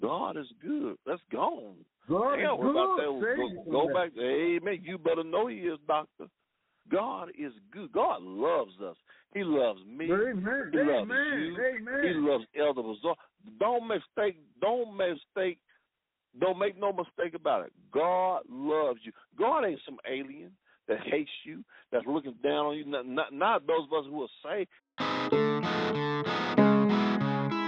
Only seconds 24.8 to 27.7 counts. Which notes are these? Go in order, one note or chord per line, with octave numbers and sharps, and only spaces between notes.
C4 D#4 G#4 B4
D3 A3
F3 G#3 B3 D#4
D3
F3 G#3 B3 D#4
C#3 G#3
F#3 B3 E4
C#3
E4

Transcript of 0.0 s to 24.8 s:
God is good. That's gone. God is worry about good. that. Go, go back. Amen. You better know He is, Doctor. God is good. God loves us. He loves me. Amen. He loves Amen. you. Amen. He loves Elder Bazaar. Don't mistake. Don't mistake. Don't make no mistake about it. God loves you. God ain't some alien that hates you, that's looking down on you. Not, not, not those of us who are saved.